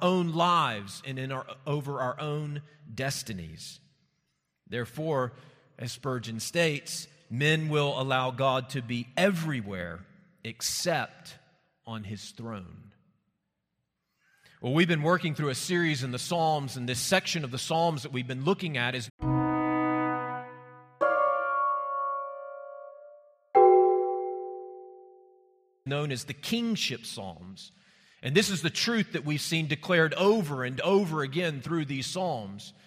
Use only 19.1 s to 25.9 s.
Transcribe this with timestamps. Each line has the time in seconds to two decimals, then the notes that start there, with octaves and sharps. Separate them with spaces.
19.22 C3 B3 D#4
21.01 C#5 D5 F5 C6
23.55 F#4 G#4 B4 G5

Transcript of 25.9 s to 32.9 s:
known as the Kingship Psalms. And this is the truth that we've seen declared over and over again through these Psalms